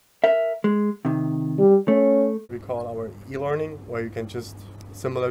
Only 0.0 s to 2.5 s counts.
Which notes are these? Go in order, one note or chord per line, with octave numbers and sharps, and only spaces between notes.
A#4 E5
G#3
C3 D#3
G3
A3 C#4